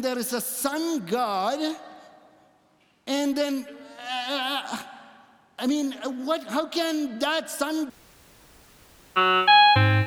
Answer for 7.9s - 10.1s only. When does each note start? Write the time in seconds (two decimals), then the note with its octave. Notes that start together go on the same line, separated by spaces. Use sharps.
9.16 F#3
9.48 G#5
9.76 G#2 C4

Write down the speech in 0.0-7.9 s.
there is a Son God and then uh, I mean uh, what how can that Son